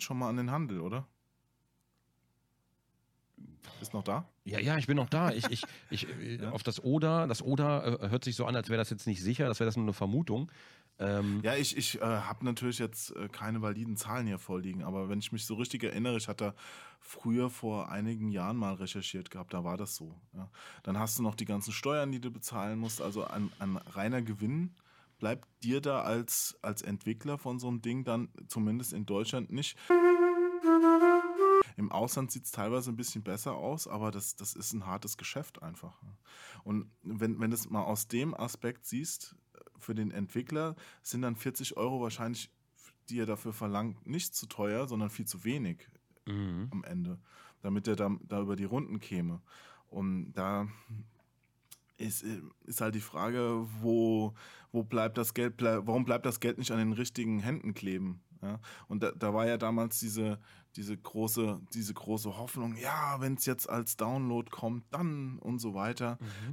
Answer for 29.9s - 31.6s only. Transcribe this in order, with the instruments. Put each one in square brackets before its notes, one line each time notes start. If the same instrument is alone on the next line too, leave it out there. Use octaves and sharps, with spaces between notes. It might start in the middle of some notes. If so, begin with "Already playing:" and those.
Already playing: [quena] F4
E4
E4
F4
G4